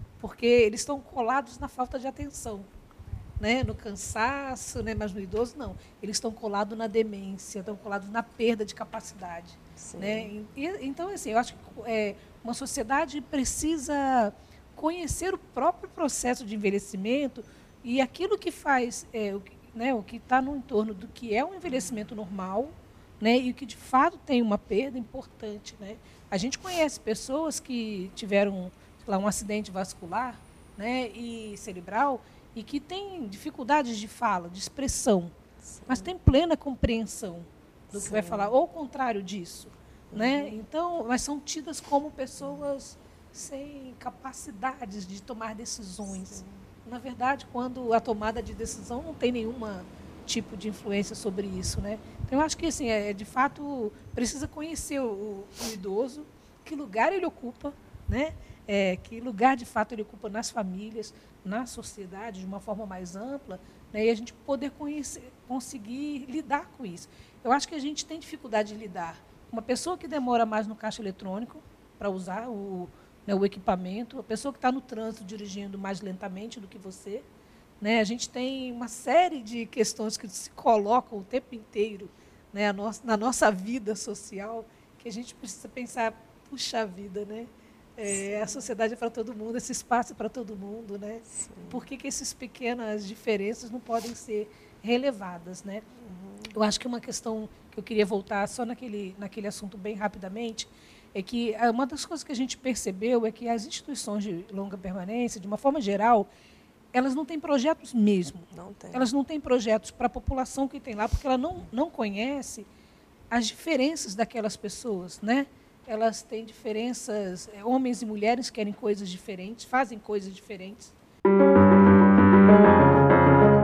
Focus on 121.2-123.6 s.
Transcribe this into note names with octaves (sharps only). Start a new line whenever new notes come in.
G3
C#4
G2
G3
G2
G3
G2
G3
G#3
F2
C#3
C#3
F2
C#3
G#3